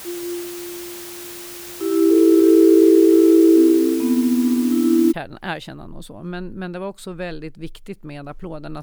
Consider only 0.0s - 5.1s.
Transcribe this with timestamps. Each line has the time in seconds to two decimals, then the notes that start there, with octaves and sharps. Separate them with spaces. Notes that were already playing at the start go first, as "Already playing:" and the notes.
0.05 F4
1.80 E4 G4
2.09 F4 A4
2.39 E4 G4
2.69 F4
3.12 E4
3.56 C4
4.00 B3
4.44 D4
4.72 E4
4.92 D4